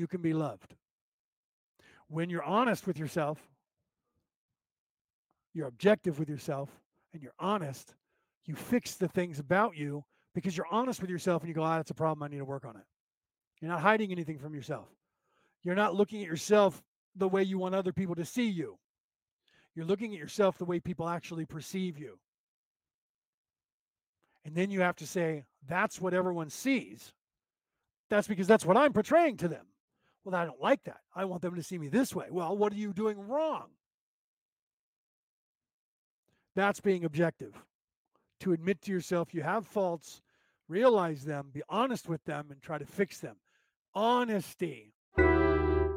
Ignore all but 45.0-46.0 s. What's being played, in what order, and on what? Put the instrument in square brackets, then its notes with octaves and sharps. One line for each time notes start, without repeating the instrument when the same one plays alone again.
[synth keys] D#2 F#4 B6 [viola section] E4 G4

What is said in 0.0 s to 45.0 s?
you can be loved. When you're honest with yourself, you're objective with yourself, and you're honest, you fix the things about you because you're honest with yourself and you go, ah, that's a problem. I need to work on it. You're not hiding anything from yourself. You're not looking at yourself the way you want other people to see you. You're looking at yourself the way people actually perceive you. And then you have to say, that's what everyone sees. That's because that's what I'm portraying to them. Well, I don't like that. I want them to see me this way. Well, what are you doing wrong? That's being objective. To admit to yourself you have faults, realize them, be honest with them, and try to fix them. Honesty,